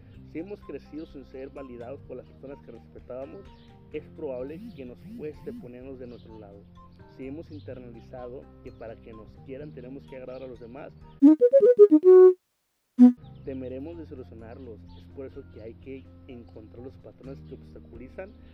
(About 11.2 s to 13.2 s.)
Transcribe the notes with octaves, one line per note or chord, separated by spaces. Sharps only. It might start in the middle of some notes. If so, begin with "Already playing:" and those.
C#4
D#4
B4
C#5
G#4
B4
G#4
D#4
F#4
B3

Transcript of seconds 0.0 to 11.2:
Si hemos crecido sin ser validados por las personas que respetábamos, es probable que nos cueste ponernos de nuestro lado. Si hemos internalizado que para que nos quieran tenemos que agradar a los demás,